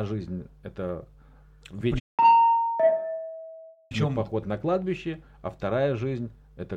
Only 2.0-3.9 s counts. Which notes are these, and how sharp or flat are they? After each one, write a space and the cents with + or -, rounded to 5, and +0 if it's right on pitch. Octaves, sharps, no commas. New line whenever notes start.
A#5 -15
E5 -30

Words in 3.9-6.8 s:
Причем... поход на кладбище, а вторая жизнь это